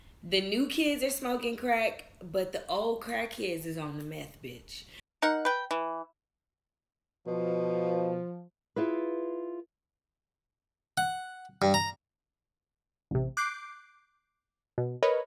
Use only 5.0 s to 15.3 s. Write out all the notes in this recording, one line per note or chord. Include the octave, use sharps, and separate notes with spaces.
D#4 A#4 F#5
B4 G5
E3
B2 F3
E4 F4 G#4 B4
F#5
G2
A#5
A1 C3
D6 F#6 G6 C7 D7
B2
A#4 B4 C#5 D#5 B5